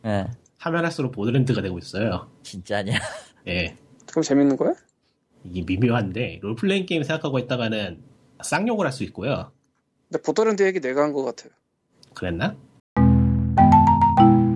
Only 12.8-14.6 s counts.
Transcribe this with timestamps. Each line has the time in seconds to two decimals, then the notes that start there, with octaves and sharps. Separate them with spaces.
12.97 E2 B2 G#3 C4
13.57 F#2 D#3 G#3 B3 G5
13.72 A5
13.87 A#5
14.02 A#5
14.17 B2 G#3 B3 E4 G5